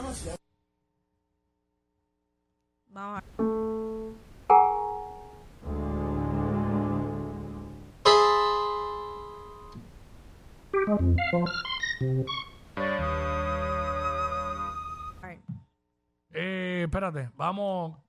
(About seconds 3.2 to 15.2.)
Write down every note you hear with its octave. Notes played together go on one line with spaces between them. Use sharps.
A3
G#4 A#4 F#5 G#5 A#5 C#6
D2 A2 D3 G#3
G#4 C5 E5 A5 B5
G4
G#3
F2
F5
F3
F6
C6
A#6
C3
C#6
G2 C#5 D5 C#6
D#2 D#6